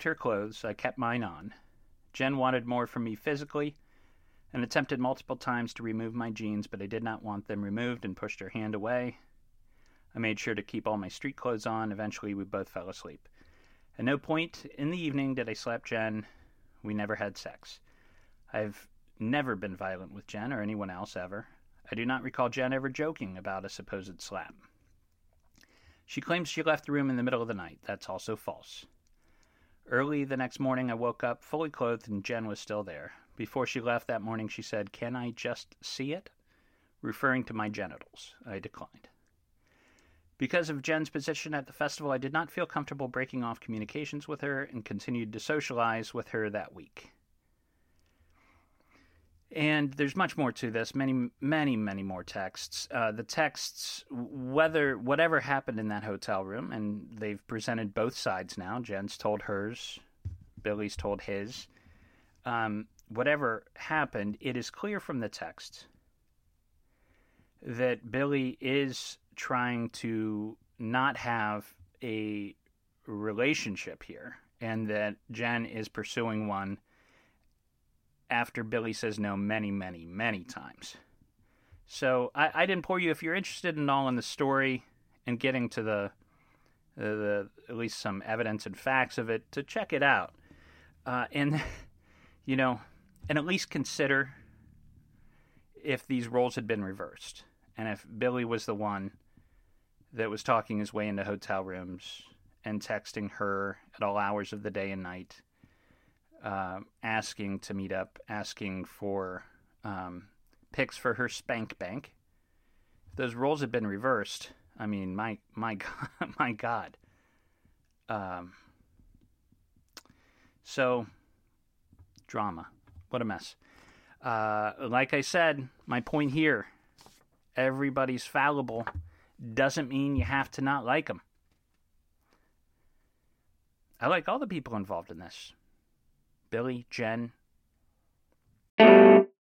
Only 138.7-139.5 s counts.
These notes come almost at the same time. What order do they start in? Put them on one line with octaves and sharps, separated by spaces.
A3 B2 G3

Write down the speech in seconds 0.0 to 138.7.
her clothes. I kept mine on. Jen wanted more from me physically and attempted multiple times to remove my jeans, but I did not want them removed and pushed her hand away. I made sure to keep all my street clothes on. Eventually, we both fell asleep. At no point in the evening did I slap Jen. We never had sex. I've never been violent with Jen or anyone else ever. I do not recall Jen ever joking about a supposed slap. She claims she left the room in the middle of the night. That's also false. Early the next morning, I woke up fully clothed and Jen was still there. Before she left that morning, she said, Can I just see it? referring to my genitals. I declined. Because of Jen's position at the festival, I did not feel comfortable breaking off communications with her and continued to socialize with her that week. And there's much more to this, many, many, many more texts. Uh, the texts, whether whatever happened in that hotel room, and they've presented both sides now. Jen's told hers, Billy's told his. Um, whatever happened, it is clear from the text that Billy is trying to not have a relationship here, and that Jen is pursuing one after Billy says no many, many, many times. So I, I didn't pour you. If you're interested in all in the story and getting to the, the, the at least some evidence and facts of it, to check it out, uh, and you know, and at least consider if these roles had been reversed, and if Billy was the one that was talking his way into hotel rooms and texting her at all hours of the day and night uh, asking to meet up, asking for um, picks for her spank bank. If those roles had been reversed, I mean, my my God, my God. Um, so, drama. What a mess. Uh, like I said, my point here everybody's fallible doesn't mean you have to not like them. I like all the people involved in this. Billy, Jen,